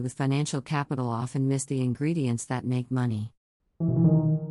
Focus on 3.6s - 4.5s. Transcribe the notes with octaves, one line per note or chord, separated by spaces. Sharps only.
E3
B2
E3
D#3